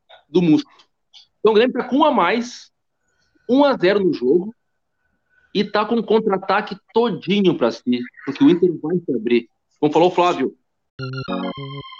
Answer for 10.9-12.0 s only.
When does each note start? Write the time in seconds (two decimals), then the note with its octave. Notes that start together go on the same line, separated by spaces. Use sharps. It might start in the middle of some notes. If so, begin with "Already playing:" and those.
10.99 C3 F6
11.13 F6
11.28 F#3 A#3 C#4 D#6
11.43 C6
11.57 C#3